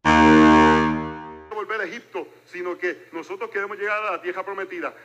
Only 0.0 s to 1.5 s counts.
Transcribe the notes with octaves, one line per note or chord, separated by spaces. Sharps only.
D#2